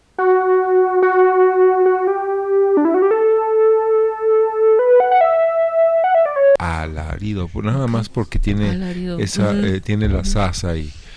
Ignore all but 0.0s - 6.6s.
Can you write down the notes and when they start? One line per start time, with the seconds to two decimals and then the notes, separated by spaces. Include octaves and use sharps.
0.18 F#4
1.02 F#4
1.86 F#4
2.07 G4
2.77 D4
2.85 E4
2.94 F#4
3.02 G4
3.11 A4
4.79 B4
5.00 F#5
5.11 F#5
5.21 E5
6.04 F#5
6.15 E5
6.26 D5
6.36 C#5